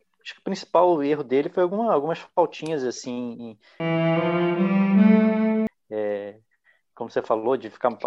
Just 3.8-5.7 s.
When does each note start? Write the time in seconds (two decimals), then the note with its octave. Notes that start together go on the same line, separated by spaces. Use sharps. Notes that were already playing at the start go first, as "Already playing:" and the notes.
Already playing: E3
4.15 F3
4.57 G3
4.97 A3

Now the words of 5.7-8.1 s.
é, como você falou, de ficar